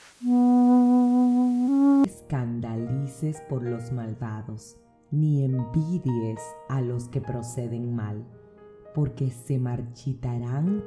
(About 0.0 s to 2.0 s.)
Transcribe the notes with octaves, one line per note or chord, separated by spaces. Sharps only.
B3
C#4